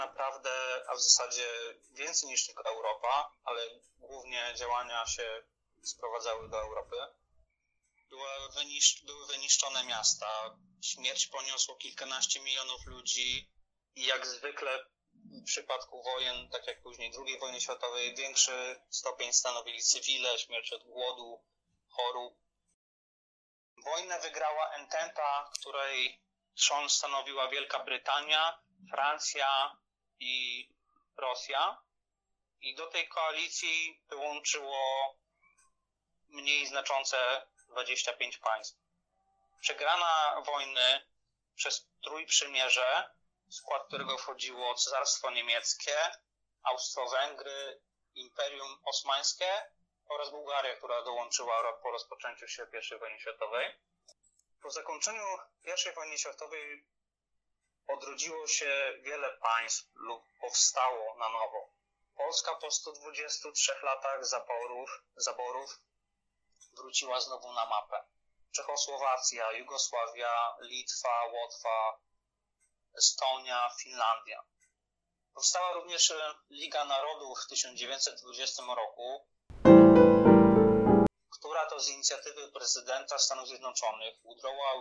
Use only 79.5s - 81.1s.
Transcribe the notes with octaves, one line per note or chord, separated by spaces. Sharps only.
A2 E3 G3 C5
B4
A2 E3 G3 A#4
A4
A2 E3 G3 G#4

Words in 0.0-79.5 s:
naprawdę, a w zasadzie więcej niż tylko Europa, ale głównie działania się sprowadzały do Europy. Były, wyniszcz, były wyniszczone miasta, śmierć poniosło kilkanaście milionów ludzi i jak zwykle w przypadku wojen, tak jak później II wojny światowej, większy stopień stanowili cywile, śmierć od głodu, chorób. Wojnę wygrała Ententa, której trzon stanowiła Wielka Brytania, Francja i Rosja. I do tej koalicji dołączyło mniej znaczące 25 państw. Przegrana wojny przez Trójprzymierze, w skład którego wchodziło Cesarstwo Niemieckie, Austro-Węgry, Imperium Osmańskie oraz Bułgaria, która dołączyła rok po rozpoczęciu się I wojny światowej. Po zakończeniu I wojny światowej odrodziło się wiele państw lub powstało na nowo. Polska po 123 latach zaborów, zaborów wróciła znowu na mapę. Czechosłowacja, Jugosławia, Litwa, Łotwa, Estonia, Finlandia. Powstała również Liga Narodów w 1920 roku,